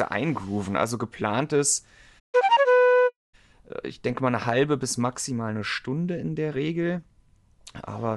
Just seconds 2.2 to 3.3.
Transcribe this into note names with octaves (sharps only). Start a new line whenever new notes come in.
B4
G5
A#5
C#5
B4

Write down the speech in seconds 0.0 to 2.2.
eingrooven. Also geplant ist,